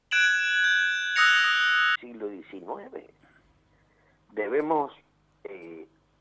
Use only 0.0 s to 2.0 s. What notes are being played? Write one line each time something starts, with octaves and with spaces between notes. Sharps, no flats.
F#6 G#6 D7 E7 F#7
G6
D#6 E6 F#6 A#6 C#7 F7
D#6